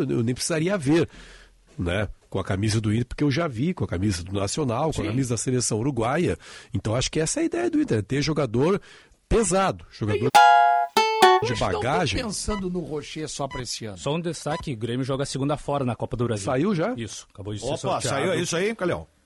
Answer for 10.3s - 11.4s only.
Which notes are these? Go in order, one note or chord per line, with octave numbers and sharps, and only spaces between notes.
B4 F5 G#5
A4
F#4 A5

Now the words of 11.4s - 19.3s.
de bagagem. Não pensando no Rocher só para esse ano. Só um destaque, o Grêmio joga segunda fora na Copa do Brasil. Saiu já? Isso, acabou de ser Opa, sorteado. saiu, é isso aí, Calhão?